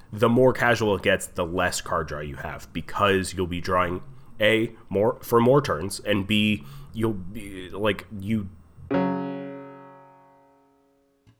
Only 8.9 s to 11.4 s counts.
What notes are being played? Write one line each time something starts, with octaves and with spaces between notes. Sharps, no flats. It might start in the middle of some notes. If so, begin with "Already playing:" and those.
C#3 F#3